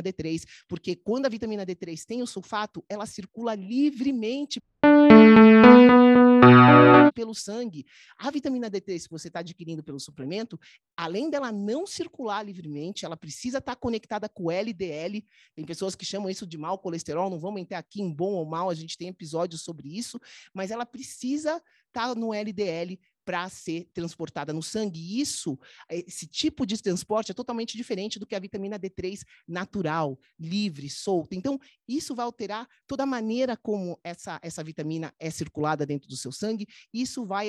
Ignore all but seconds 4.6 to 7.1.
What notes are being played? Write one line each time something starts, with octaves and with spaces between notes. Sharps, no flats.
D4
A3
A3
B3
B3
B3
B2
D4
D4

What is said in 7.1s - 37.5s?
pelo sangue. A vitamina D3 que você está adquirindo pelo suplemento, além dela não circular livremente, ela precisa estar tá conectada com o LDL. Tem pessoas que chamam isso de mau colesterol, não vamos entrar aqui em bom ou mal, a gente tem episódios sobre isso, mas ela precisa estar tá no LDL para ser transportada no sangue. E isso, esse tipo de transporte é totalmente diferente do que a vitamina D3 natural, livre, solta. Então, isso vai alterar toda a maneira como essa, essa vitamina é circulada dentro do seu sangue, isso vai